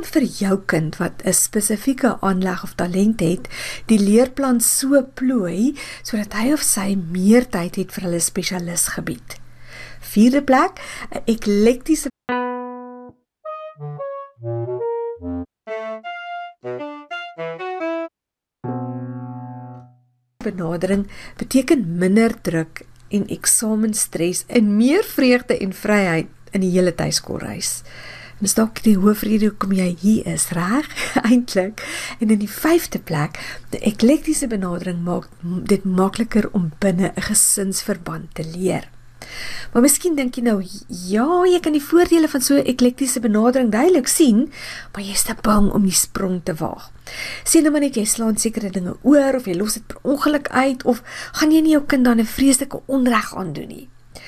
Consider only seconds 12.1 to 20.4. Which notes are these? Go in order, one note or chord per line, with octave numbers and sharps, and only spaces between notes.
B3 B4
D#5
D3
C#5
A#2
B2
A#4
F2
A3
F5
B2
D4
F5
E3
F#4
E4
B2 C4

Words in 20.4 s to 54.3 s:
benadering beteken minder druk en eksamenstres en meer vreugde en vryheid in die hele tuiskoolreis. Dis dalk die hoofrede hoekom jy hier is, reg? Eintlik. En in die vyfde plek, die eklektiese benadering maak dit makliker om binne 'n gesinsverband te leer. Maar miskien dink jy nou, ja, jy kan die voordele van so 'n eklektiese benadering duidelik sien, maar jy is te bang om die sprong te waag. Sien nou maar net jy slaan sekere dinge oor of jy los dit per ongeluk uit of gaan jy nie jou kind dan 'n vreeslike onreg aandoen nie